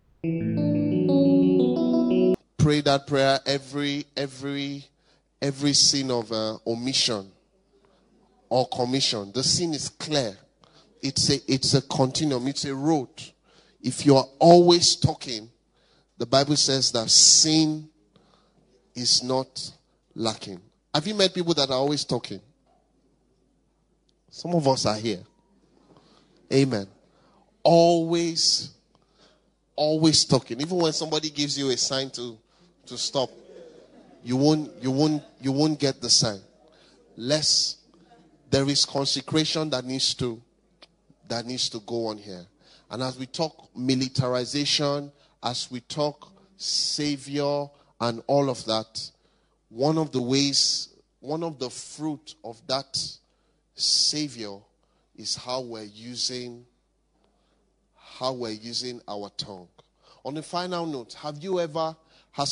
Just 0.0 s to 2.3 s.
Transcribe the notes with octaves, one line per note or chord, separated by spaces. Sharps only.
E3
A2
D4
E3
F#3
C#4
F#3
F#3
B3
E4
E4
F#3